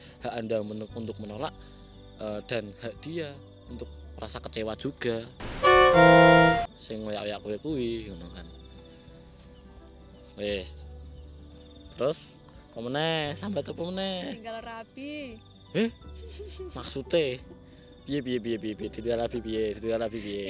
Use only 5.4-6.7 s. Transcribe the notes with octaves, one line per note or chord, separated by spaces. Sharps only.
F#4 C5 D5
E3 A#4 F5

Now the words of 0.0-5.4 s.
Hak anda untuk menolak uh, dan hak dia untuk merasa kecewa juga.